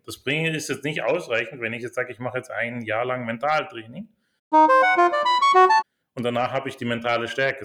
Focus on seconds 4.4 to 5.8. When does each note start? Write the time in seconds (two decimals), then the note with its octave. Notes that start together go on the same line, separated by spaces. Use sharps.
4.53 D#4
4.69 C5
4.82 F#5
4.97 F4
5.12 D5
5.25 B5
5.42 C#6
5.55 F#4
5.69 A5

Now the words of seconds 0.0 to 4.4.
Das bringt ist jetzt nicht ausreichend, wenn ich jetzt sage, ich mache jetzt ein Jahr lang Mentaltraining